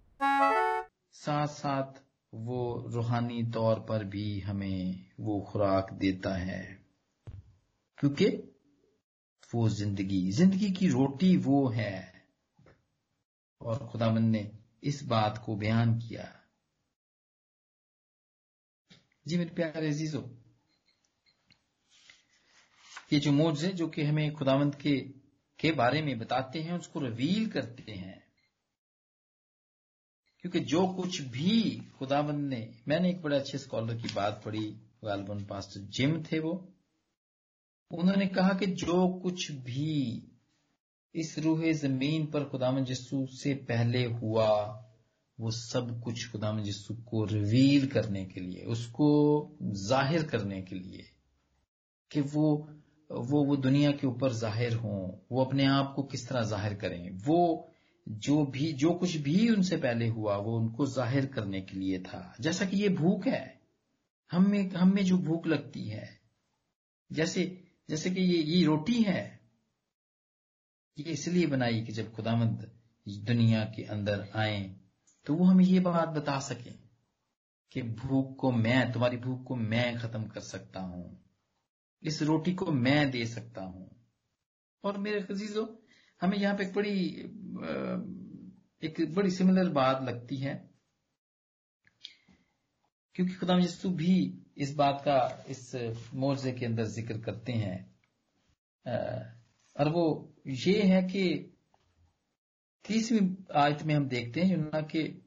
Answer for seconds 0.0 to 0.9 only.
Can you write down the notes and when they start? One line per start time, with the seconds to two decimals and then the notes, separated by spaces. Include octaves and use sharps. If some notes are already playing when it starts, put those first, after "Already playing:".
0.21 C#4 C#5
0.41 E5
0.50 F#4 A4